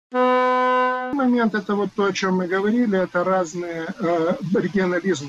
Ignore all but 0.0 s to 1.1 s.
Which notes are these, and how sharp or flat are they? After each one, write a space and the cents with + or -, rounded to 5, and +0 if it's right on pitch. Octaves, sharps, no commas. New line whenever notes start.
B3 +40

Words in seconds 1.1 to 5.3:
момент– это вот то, о чем мы говорили, это разный э, регионализм